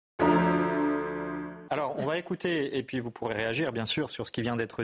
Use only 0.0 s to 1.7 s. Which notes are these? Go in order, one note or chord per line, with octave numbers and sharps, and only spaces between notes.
D2 F3 A3 D4 E5 A#5